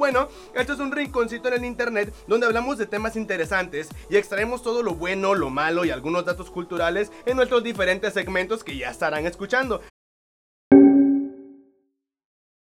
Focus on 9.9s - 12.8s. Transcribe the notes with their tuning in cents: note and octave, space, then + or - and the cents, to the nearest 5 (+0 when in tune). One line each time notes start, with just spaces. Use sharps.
C#4 +0 G4 -20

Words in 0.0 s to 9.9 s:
Bueno, esto es un rinconcito en el internet donde hablamos de temas interesantes y extraemos todo lo bueno, lo malo y algunos datos culturales en nuestros diferentes segmentos que ya estarán escuchando.